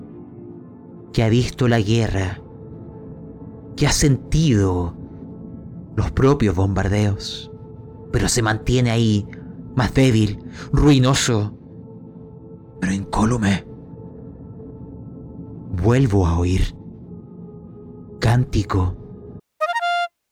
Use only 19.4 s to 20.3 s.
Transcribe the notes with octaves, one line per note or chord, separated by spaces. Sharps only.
D#5
F5
A#5
F5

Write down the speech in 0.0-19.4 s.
que ha visto la guerra, que ha sentido los propios bombardeos, pero se mantiene ahí, más débil, ruinoso, pero incólume. Vuelvo a oír cántico,